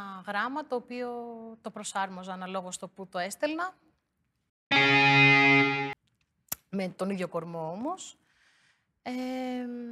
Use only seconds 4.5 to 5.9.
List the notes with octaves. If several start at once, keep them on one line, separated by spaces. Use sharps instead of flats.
C#4 G#4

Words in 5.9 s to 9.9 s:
Με τον ίδιο κορμό όμως. Ε,